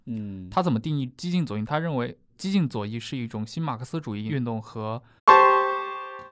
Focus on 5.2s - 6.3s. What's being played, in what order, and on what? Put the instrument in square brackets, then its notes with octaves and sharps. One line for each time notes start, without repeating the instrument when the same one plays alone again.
[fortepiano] G4 C5 A5 C6 C#6